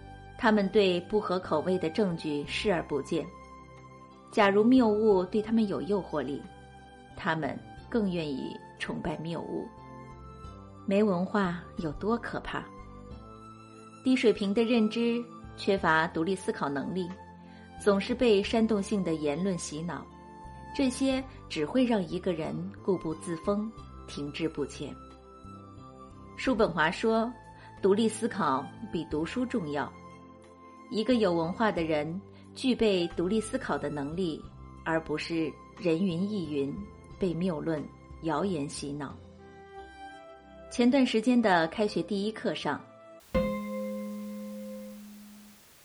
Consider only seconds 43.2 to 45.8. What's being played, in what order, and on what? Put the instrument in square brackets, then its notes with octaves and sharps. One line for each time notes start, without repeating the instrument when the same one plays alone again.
[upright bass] G#3 [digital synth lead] C5